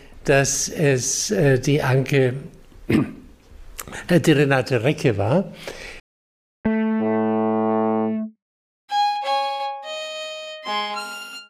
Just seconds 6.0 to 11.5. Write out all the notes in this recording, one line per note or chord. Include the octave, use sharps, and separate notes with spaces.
A3
A2
G#5
C#5 G#5
D#5
G#3 C6
F6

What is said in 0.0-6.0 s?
dass es äh, die Anke, äh, die Renate Recke war,